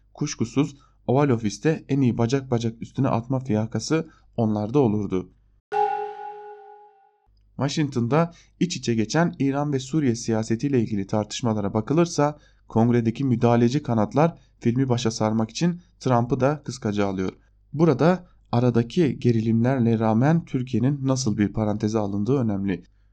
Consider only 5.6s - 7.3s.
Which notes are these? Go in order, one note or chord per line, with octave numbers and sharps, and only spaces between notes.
G#4 G5 G#5